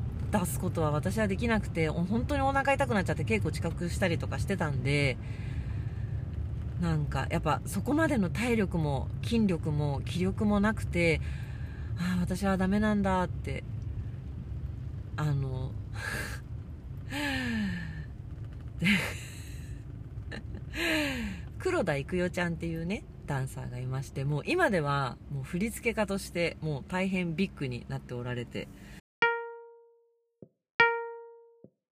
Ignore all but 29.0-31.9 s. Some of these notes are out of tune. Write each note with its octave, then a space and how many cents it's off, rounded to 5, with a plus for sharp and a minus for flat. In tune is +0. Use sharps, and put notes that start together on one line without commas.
A#4 +0
A#4 -5